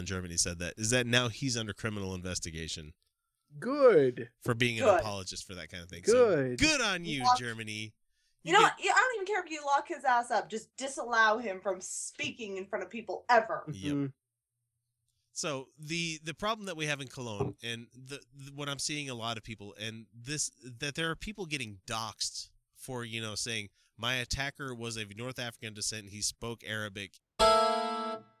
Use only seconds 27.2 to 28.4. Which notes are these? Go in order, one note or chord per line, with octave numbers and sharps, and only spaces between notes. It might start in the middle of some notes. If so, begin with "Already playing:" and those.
A3 A#3 E4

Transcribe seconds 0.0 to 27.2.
germany said that is that now he's under criminal investigation Good. for being an apologist for that kind of thing Good. so good on you Lock- germany You know what? I don't even care if you lock his ass up. Just disallow him from speaking in front of people ever. Yep. Mhm. So the the problem that we have in Cologne, and the, the what I'm seeing a lot of people, and this that there are people getting doxxed for you know saying my attacker was of North African descent, he spoke Arabic.